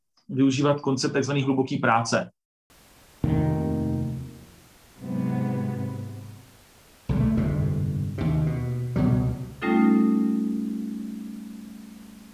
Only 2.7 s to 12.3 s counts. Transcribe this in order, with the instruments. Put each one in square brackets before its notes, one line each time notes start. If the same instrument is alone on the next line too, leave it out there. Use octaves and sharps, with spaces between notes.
[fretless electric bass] F1 D#2 C3 D#3
[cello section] G#2 C3 F#3 B3
[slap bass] B1 D3 G3
A3
G1 F2 G#2 C3
D#2 C3
B2
C#2 B2 F#3 G3
[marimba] G3 A3 C#4 D#4 F4 A4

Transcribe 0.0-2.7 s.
využívat koncept tzv. hluboké práce